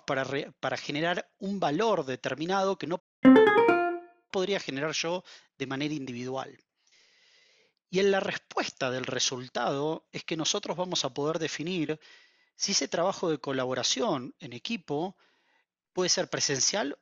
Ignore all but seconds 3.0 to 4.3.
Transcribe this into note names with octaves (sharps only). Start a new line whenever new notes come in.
C4
A4
G#4
A#4
F4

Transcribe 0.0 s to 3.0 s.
para, para generar un valor determinado que no